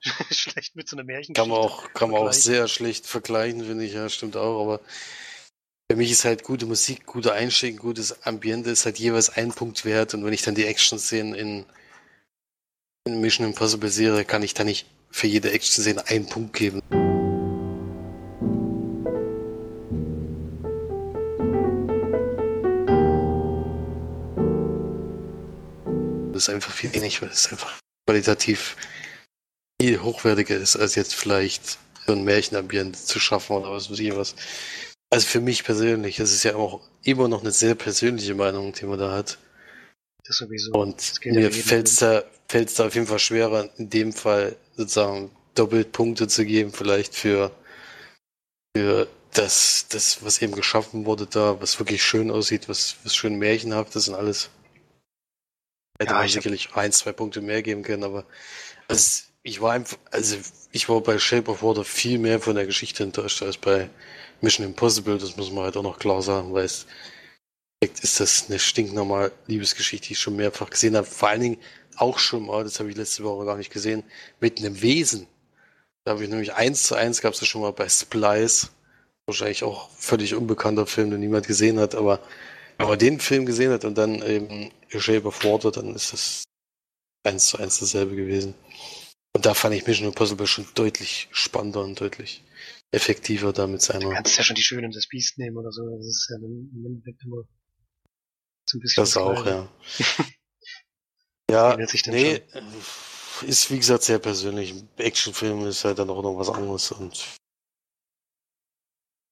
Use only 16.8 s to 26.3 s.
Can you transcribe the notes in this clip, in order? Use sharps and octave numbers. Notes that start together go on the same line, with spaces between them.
G1 F#2 E3 G4
B1 A2 E3 G3
B4
A4
E1 D#2 D#3
A4
G4
A4
F#1 E2 C3 A4
G4
F#4
A4
A4
B4
A4
F#4
E1 D#2 D#3 G4
D#2 D#3 F#3 A4
E2 D#3 F#3 A4